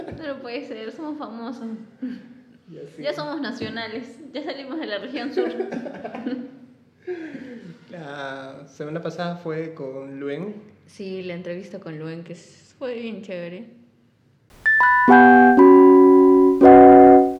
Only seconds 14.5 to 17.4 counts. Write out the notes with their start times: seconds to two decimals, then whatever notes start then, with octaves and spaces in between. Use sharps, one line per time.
14.66 A6
14.80 B5 F#6
15.08 B3 G4 F#5 G#5 G6
15.57 C#4 F#4 B5
16.61 C#4 F#4 B4 D#5 F#5